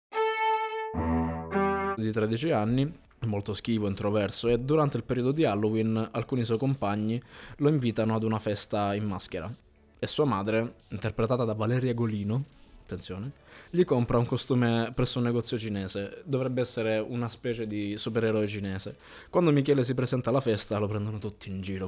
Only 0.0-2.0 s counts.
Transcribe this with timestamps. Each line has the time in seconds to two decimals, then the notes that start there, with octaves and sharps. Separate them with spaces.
0.14 A4
0.94 E2
1.52 G3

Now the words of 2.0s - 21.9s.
di 13 anni, molto schivo, introverso e durante il periodo di Halloween alcuni suoi compagni lo invitano ad una festa in maschera e sua madre, interpretata da Valeria Golino, attenzione, gli compra un costume presso un negozio cinese. Dovrebbe essere una specie di supereroe cinese. Quando Michele si presenta alla festa lo prendono tutti in giro,